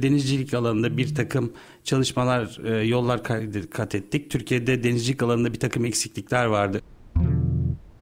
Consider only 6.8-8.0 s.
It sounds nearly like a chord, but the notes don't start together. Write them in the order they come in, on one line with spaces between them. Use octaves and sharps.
E2 F3 B2 D3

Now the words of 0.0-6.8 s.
denizcilik alanında bir takım çalışmalar, e, yollar kat ettik. Türkiye'de denizcilik alanında bir takım eksiklikler vardı.